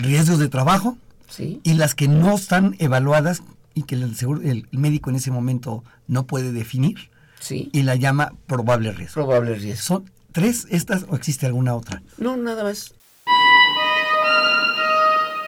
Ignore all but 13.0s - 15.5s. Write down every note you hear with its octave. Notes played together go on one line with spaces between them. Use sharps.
B5
D#5
F6
D#5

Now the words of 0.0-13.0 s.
Riesgos de trabajo. Sí. Y las que no están evaluadas y que el, seguro, el médico en ese momento no puede definir. Sí. Y la llama probable riesgo. Probable riesgo. ¿Son tres estas o existe alguna otra? No, nada más.